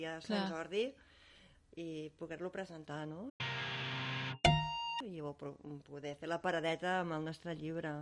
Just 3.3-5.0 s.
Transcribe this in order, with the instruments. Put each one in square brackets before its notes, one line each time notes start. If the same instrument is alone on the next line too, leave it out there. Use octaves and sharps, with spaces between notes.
[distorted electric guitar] C3 A#3
[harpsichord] F5 [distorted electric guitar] A#5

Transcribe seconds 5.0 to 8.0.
I poder fer la paradeta amb el nostre llibre.